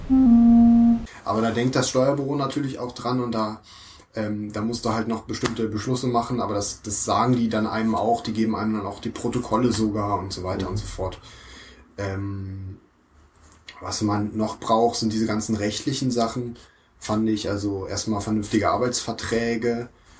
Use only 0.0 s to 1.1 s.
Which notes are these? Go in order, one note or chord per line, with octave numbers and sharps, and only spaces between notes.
C4
A#3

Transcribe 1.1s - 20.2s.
Aber da denkt das Steuerbüro natürlich auch dran und da, ähm, da musst du halt noch bestimmte Beschlüsse machen, aber das, das sagen die dann einem auch, die geben einem dann auch die Protokolle sogar und so weiter mhm. und so fort. Ähm, was man noch braucht, sind diese ganzen rechtlichen Sachen, fand ich, also erstmal vernünftige Arbeitsverträge,